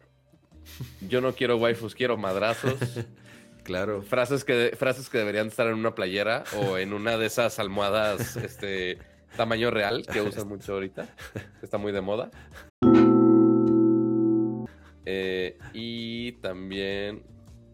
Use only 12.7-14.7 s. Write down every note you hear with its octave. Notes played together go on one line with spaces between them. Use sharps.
B2 A3 C4 E4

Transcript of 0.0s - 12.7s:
yo no quiero waifus, quiero madrazos. Claro. Frases que, frases que deberían estar en una playera o en una de esas almohadas este, tamaño real que usan mucho ahorita, que está muy de moda.